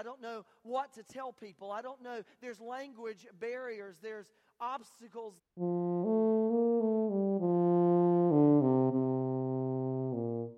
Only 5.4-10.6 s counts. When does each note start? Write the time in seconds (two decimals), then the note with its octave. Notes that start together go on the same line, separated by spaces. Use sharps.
5.59 F3
6.04 A3
6.50 A#3
6.80 A3
7.10 G3
7.40 F3
8.31 D3
8.61 C3
8.92 C3
10.13 A#2